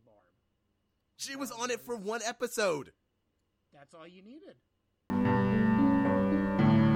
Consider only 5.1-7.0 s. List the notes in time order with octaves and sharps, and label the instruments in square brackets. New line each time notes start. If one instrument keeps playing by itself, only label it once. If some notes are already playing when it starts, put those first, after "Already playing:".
Already playing: [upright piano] G2 [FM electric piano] B3
[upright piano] G2 [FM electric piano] B2
[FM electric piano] A3
C#4
[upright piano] G2 [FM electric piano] C#5
[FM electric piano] D4
[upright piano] A2 [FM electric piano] D3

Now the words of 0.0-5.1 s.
Barb. She was on it for one episode. That's all you needed.